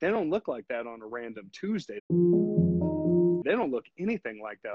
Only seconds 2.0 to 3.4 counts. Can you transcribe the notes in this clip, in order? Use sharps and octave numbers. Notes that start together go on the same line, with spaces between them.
F3
G#3
F2
D#4
F3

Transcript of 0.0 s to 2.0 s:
They don't look like that on a random Tuesday.